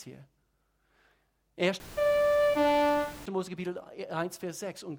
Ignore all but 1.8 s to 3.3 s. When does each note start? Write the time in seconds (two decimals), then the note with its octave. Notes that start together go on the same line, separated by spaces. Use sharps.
1.98 D5
2.56 D4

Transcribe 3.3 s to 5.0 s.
Mose Kapitel 1, Vers 6. Und